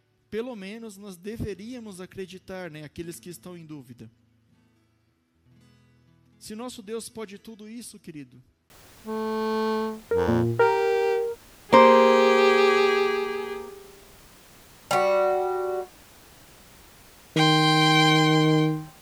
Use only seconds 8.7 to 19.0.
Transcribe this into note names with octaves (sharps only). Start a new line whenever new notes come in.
A3
F2 A#4
A#2
G4 A#4
A#3 G4 G#4 C5
G3 F#4
D#3 G5 C6